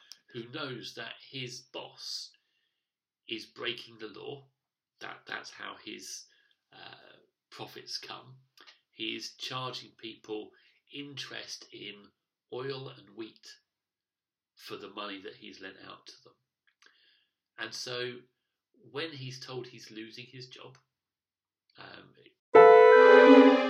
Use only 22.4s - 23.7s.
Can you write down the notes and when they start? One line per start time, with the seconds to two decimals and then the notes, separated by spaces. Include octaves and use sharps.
22.55 A4 B4 F5
22.92 C4 G#4 D5 G6
23.27 C#4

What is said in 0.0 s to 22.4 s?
who knows that his boss is breaking the law. That that's how his uh, profits come. He is charging people interest in oil and wheat for the money that he's lent out to them. And so when he's told he's losing his job, um,